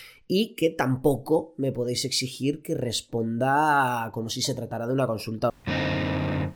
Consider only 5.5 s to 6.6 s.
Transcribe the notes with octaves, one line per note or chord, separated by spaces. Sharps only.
F#2 D3 A#3 C4 D#4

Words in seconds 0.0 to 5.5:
y que tampoco me podéis exigir que responda como si se tratara de una consulta